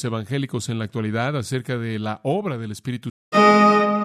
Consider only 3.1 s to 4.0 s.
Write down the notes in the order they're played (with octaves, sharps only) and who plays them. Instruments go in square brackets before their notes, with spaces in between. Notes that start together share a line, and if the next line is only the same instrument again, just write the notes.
[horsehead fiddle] G#3 D#5